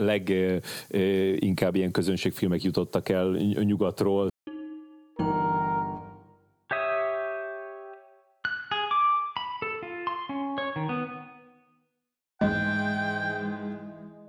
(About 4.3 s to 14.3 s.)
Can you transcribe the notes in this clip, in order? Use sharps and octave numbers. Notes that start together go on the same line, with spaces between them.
D#4
G1 E3 D#4 A#4 G5
G4 C#5 E5 D#6
F#6
G#4
D6
B5
A4
F4
C6
C#4
C#5
D#3
B3
G#2 E3 G#3 D#5 G5